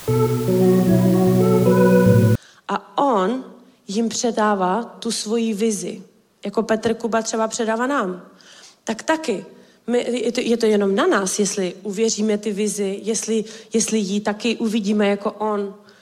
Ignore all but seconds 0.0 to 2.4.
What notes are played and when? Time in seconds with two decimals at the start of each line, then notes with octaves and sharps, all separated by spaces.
0.08 B2 A4
0.48 F#3
0.61 F#4
0.87 F#3 E4
1.14 F#4
1.27 B2
1.40 A4
1.66 F#3 B4
2.06 A2